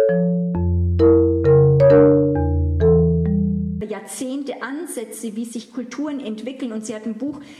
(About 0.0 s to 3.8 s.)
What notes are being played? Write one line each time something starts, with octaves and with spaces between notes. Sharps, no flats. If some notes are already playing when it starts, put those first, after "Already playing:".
Already playing: A4 C#5
F3
F2
E4 A#4
C#3 A#4
C#5
D4 A#4
E2
E3 A4
G3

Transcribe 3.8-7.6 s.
Jahrzehnte Ansätze, wie sich Kulturen entwickeln. Und sie hat ein Buch